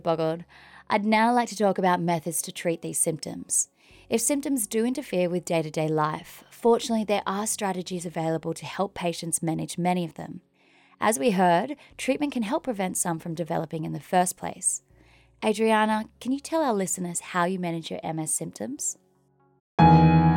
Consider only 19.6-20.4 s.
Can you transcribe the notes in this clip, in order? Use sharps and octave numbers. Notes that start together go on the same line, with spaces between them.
E2 D#3 G#5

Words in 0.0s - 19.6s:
Boggild. I'd now like to talk about methods to treat these symptoms. If symptoms do interfere with day to day life, fortunately, there are strategies available to help patients manage many of them. As we heard, treatment can help prevent some from developing in the first place. Adriana, can you tell our listeners how you manage your MS symptoms?